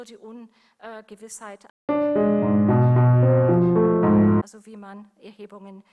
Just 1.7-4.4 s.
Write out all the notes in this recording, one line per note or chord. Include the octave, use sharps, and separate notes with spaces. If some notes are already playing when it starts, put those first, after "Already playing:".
D4
G#3
G#2
B2
B2
C4
F3
A3
G#2